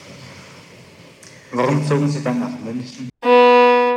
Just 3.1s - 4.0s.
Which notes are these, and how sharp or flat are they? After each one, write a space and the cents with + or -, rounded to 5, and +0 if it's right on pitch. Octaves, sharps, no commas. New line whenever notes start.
B3 -15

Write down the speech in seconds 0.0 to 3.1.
Warum zogen Sie dann nach München?